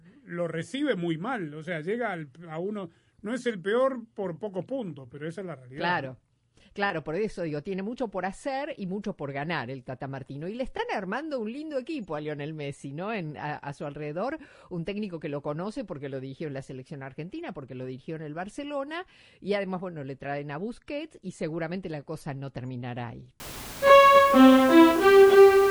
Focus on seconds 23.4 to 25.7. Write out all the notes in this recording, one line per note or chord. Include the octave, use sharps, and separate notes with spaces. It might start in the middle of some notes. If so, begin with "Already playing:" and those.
C#5
C4
E4
G4
G4